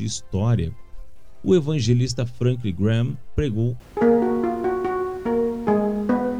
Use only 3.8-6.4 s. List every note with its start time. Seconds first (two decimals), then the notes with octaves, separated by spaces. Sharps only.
3.97 G#4
4.01 A#3 A#4
4.22 F#4
4.44 F4
4.64 F#4
4.85 F#4
5.25 A#3 A#4
5.67 G#3 G#4
6.09 B3 B4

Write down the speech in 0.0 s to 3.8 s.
história. O evangelista Franklin Graham pregou